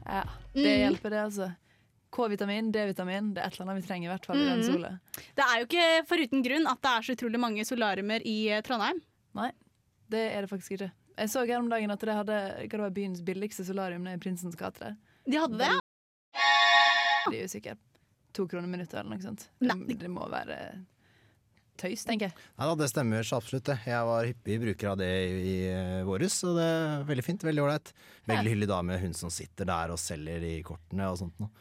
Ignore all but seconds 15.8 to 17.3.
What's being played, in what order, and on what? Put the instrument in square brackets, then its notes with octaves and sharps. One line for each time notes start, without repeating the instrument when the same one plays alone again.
[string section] F5 G#5 B5 C#6 A6 A#6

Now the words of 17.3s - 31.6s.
Veldig usikker. To kroner minuttet eller noe sånt. Nei. det må være tøys, tenker jeg. Nei da, det stemmer så absolutt det. Jeg var hyppig bruker av det i, i eh, våres, og det er veldig fint. Veldig ålreit. Veldig hyggelig dame, hun som sitter der og selger de kortene og sånt noe.